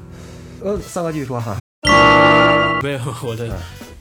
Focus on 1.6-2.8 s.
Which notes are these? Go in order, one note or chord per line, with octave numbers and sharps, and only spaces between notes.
C2 A#2 E3 D4 C#6 F6 B6 G7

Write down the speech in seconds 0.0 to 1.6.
呃，三哥继续说哈。